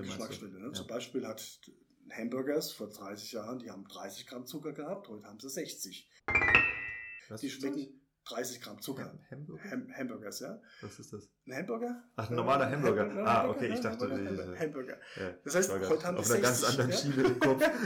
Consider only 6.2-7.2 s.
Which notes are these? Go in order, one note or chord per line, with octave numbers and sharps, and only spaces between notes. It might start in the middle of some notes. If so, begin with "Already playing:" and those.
C7
D7
B6
A#6
E7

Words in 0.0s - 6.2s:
Die Geschmacksschwelle. Ne? Ja. Zum Beispiel hat Hamburgers vor 30 Jahren, die haben 30 Gramm Zucker gehabt, heute haben sie 60.